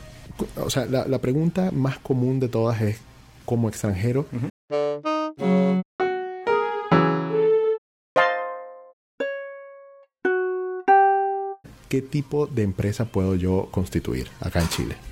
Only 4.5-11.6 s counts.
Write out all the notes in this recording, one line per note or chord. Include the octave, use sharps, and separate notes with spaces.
D3
D#4
C#3 F#3
F#4
G#4 A#4
C#3 E3 F#3
A4
C5 D#5 F5 A5 C6
C#5
F#4
G4